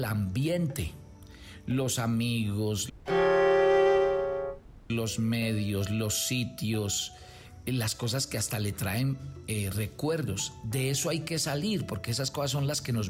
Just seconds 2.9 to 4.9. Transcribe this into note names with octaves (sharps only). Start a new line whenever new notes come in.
C#3 F3 G4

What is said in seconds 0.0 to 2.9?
ambiente los amigos,